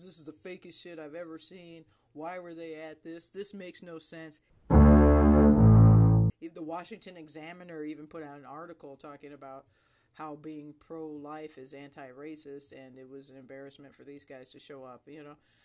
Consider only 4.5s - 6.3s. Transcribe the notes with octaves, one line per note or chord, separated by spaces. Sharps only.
D2
A1